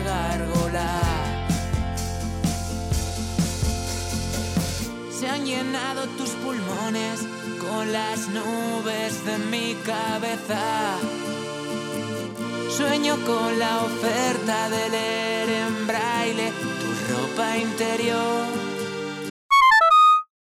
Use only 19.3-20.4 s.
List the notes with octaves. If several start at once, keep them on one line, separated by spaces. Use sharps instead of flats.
C#6
C6
A5
E5
D#6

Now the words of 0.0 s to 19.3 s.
las nubes de mi cabeza. Sueño con la oferta de leer en braille tu ropa interior.